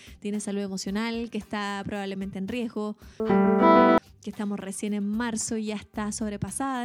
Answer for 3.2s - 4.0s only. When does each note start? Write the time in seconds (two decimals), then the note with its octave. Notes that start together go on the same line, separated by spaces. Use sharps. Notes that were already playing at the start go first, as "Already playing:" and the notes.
Already playing: A3
3.29 G3
3.44 A3
3.60 B3 E4
3.75 B3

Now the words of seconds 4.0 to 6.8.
que estamos recién en marzo y ya está sobrepasada.